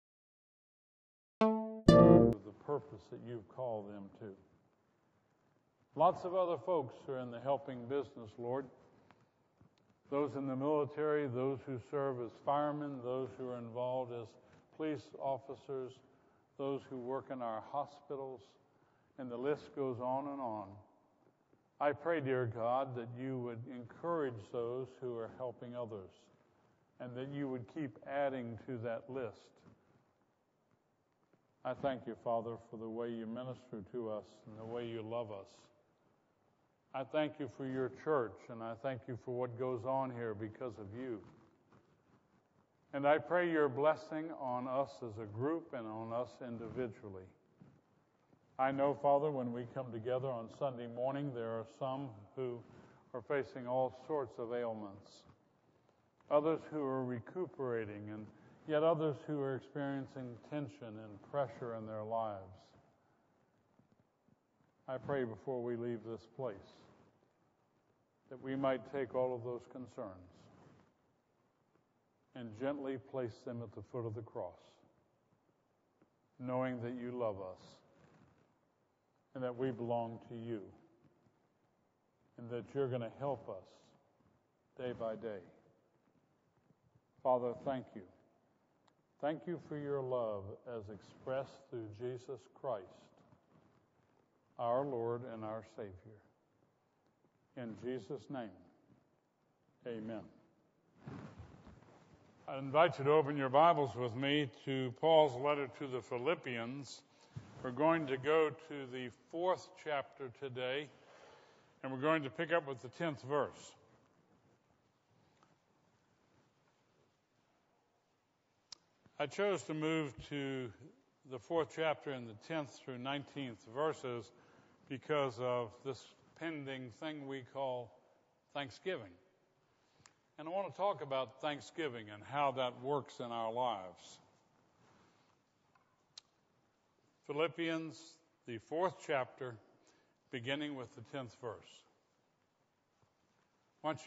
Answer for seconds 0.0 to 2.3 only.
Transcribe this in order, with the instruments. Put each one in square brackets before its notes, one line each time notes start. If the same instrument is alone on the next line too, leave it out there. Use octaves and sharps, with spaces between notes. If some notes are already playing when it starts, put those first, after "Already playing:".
[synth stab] A3
[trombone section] C2 A#2 [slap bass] E3 [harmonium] F3 [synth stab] D5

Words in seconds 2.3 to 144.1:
of the purpose that you've called them to. Lots of other folks are in the helping business, Lord. Those in the military, those who serve as firemen, those who are involved as police officers, those who work in our hospitals, and the list goes on and on. I pray, dear God, that you would encourage those who are helping others and that you would keep adding to that list. I thank you, Father, for the way you minister to us and the way you love us. I thank you for your church, and I thank you for what goes on here because of you. And I pray your blessing on us as a group and on us individually. I know, Father, when we come together on Sunday morning, there are some who are facing all sorts of ailments, others who are recuperating, and yet others who are experiencing tension and pressure in their lives. I pray before we leave this place that we might take all of those concerns and gently place them at the foot of the cross, knowing that you love us and that we belong to you and that you're going to help us day by day. Father, thank you. Thank you for your love as expressed through Jesus Christ, our Lord and our Savior. In Jesus' name, amen. I invite you to open your Bibles with me to Paul's letter to the Philippians. We're going to go to the fourth chapter today, and we're going to pick up with the tenth verse. I chose to move to the fourth chapter in the 10th through 19th verses because of this pending thing we call Thanksgiving. And I want to talk about Thanksgiving and how that works in our lives. Philippians, the fourth chapter, beginning with the 10th verse. Once